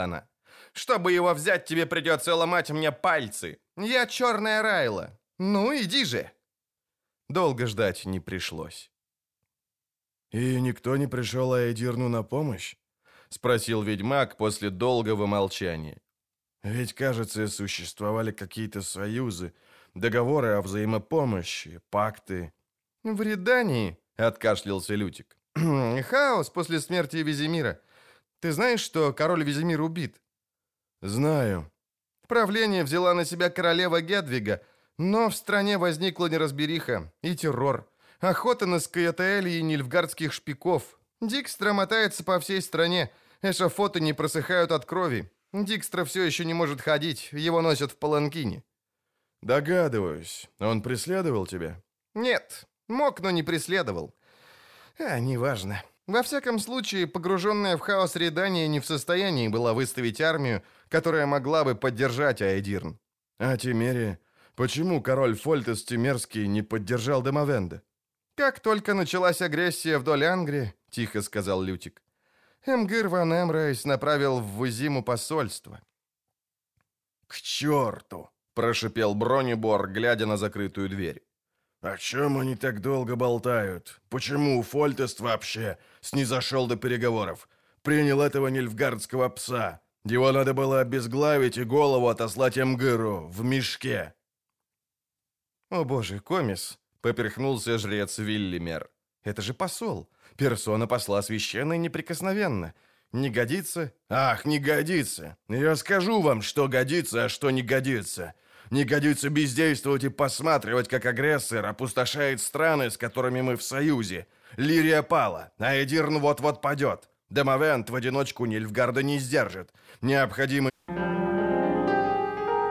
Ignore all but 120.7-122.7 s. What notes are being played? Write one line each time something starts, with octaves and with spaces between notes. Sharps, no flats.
F3
G3
F3
G3
F3
G#3
C4
D4
G#4
G4
G#4
G#4
A#4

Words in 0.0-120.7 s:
она. «Чтобы его взять, тебе придется ломать мне пальцы. Я черная Райла. Ну, иди же!» Долго ждать не пришлось. «И никто не пришел Айдирну на помощь?»— спросил ведьмак после долгого молчания. Ведь, кажется, существовали какие-то союзы, договоры о взаимопомощи, пакты. В Редании, откашлялся Лютик. Хаос после смерти Визимира. Ты знаешь, что король Визимир убит? Знаю. Правление взяла на себя королева Гедвига, но в стране возникла неразбериха и террор. Охота на Скаятаэли и нильфгардских шпиков. Дикстра мотается по всей стране. Эшафоты не просыхают от крови. Дикстра все еще не может ходить, его носят в паланкине». «Догадываюсь. Он преследовал тебя?» «Нет, мог, но не преследовал. А, неважно. Во всяком случае, погруженная в хаос Редания не в состоянии была выставить армию, которая могла бы поддержать Айдирн». «А Тимерия? Почему король Фольтес Тимерский не поддержал Демовенда?» «Как только началась агрессия вдоль Ангрии»,— тихо сказал Лютик, Эмгир ван Эмрейс направил в Вызиму посольство. «К черту!»– прошипел Бронебор, глядя на закрытую дверь. «О чем они так долго болтают? Почему Фольтест вообще снизошел до переговоров? Принял этого нильфгардского пса. Его надо было обезглавить и голову отослать Эмгыру в мешке». «О боже, комис!»— поперхнулся жрец Виллимер. «Это же посол. Персона посла священная неприкосновенна. Не годится? Ах, не годится. Я скажу вам, что годится, а что не годится. Не годится бездействовать и посматривать, как агрессор опустошает страны, с которыми мы в союзе. Лирия пала, а Эдирн вот-вот падет. Демовент в одиночку Нильфгарда не сдержит. Необходимо